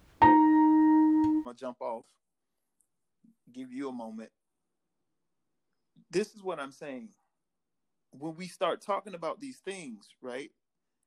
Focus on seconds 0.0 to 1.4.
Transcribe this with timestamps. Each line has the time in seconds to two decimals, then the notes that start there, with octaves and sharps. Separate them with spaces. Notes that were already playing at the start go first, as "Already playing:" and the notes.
0.22 D#4 A#5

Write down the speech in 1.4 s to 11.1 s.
gonna jump off. Give you a moment. This is what I'm saying. When we start talking about these things, right?